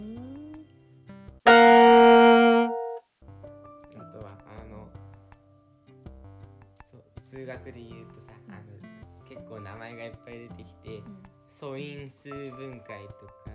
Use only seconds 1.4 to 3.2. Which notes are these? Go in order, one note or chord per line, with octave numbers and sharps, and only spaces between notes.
A#3 A#4 F5 F#5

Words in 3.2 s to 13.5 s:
あとはあのそう数学で言うとさあの結構名前がいっぱい出てきて素因数分解とか